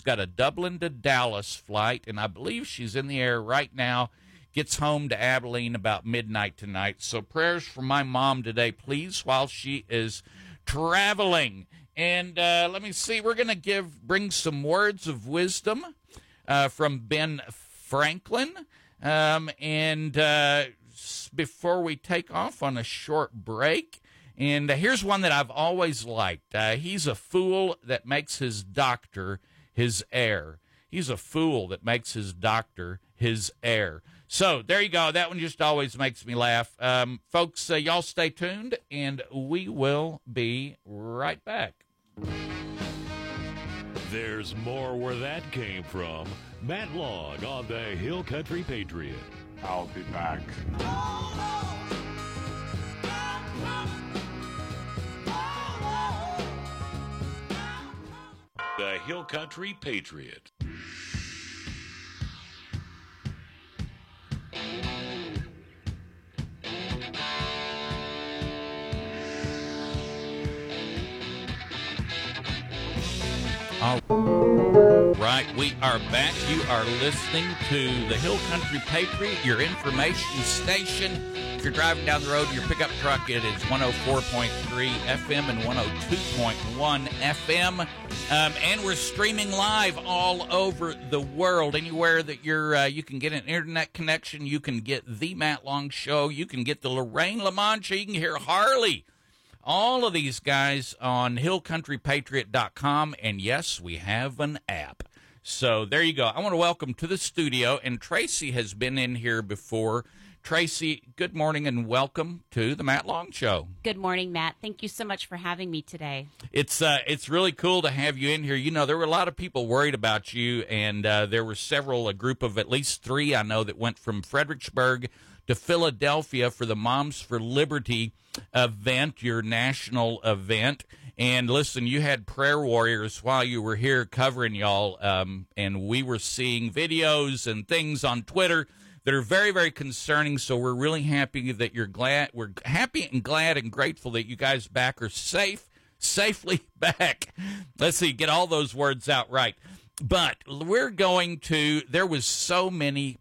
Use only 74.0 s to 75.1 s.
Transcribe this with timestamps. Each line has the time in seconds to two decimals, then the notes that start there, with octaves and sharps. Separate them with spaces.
74.10 A3
74.26 F3
74.42 A#3
74.58 F#3
74.74 G#3
74.90 F3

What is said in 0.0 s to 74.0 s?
got a Dublin to Dallas flight, and I believe she's in the air right now. Gets home to Abilene about midnight tonight. So, prayers for my mom today, please, while she is traveling. And uh, let me see, we're going to give bring some words of wisdom uh, from Ben Franklin. Um, and uh, before we take off on a short break, and uh, here's one that I've always liked. Uh, he's a fool that makes his doctor his heir. He's a fool that makes his doctor his heir. So there you go. That one just always makes me laugh. Um, folks, uh, y'all stay tuned, and we will be right back. There's more where that came from. Matt Long on the Hill Country Patriot. I'll be back. The Hill Country Patriot. All